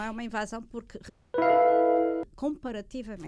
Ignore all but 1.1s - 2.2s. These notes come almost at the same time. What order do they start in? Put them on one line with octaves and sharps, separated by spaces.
B4 E4 F5 D#5 A4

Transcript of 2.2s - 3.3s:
comparativamente,